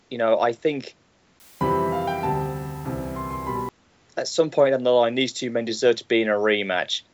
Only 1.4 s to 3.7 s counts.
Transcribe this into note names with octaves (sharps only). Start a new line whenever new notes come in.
F2 C3 E3 G3 B5
F5
G5
D2 C3 G3 A5
C2 C3 E3
C6
C6
B2 G3 B5